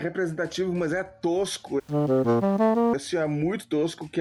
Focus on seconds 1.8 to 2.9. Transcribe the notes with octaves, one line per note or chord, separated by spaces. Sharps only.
D3
C3
A#2
G3
A3
A#3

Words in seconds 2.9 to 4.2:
Esse é muito tosco, que